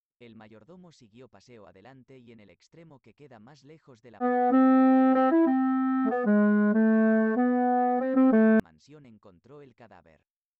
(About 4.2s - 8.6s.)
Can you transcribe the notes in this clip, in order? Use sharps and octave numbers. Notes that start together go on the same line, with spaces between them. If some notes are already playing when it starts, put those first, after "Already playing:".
Already playing: B3
C4
C4
E4
C4
A3
B3
G#3
A3
B3
C4
C4
A3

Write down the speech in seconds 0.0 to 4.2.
El mayordomo siguió paseo adelante y en el extremo que queda más lejos de la